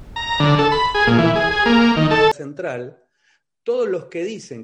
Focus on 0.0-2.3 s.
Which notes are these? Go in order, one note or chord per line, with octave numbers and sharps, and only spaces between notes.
A#5
D3
A4
B5
G#4
A#2
E3
G#4
G#4
A#3
D#3
A4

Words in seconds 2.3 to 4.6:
central, todos los que dicen